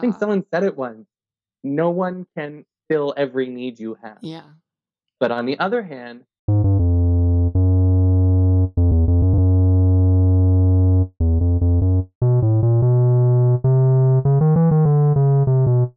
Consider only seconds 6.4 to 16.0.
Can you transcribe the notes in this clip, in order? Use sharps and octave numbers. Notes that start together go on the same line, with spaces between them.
G#2
G2
F2
F#2
F2
E2
F2
F#2
G2
F#2
E2
F2
F2
F#2
B2
A2
A#2
B2
C3
C#3
D#3
E3
D#3
D3
C#3
C3
B2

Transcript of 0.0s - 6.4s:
I think someone said it once. No one can fill every need you have. Yeah. But on the other hand,